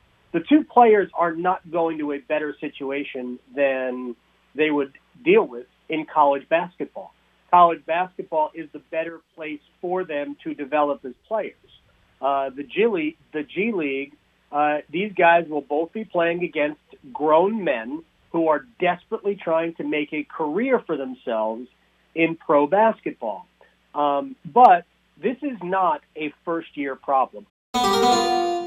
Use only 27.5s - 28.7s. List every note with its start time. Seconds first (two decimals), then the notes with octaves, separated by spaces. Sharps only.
27.74 B3
27.84 G4
27.93 A#4
28.02 B3
28.12 F4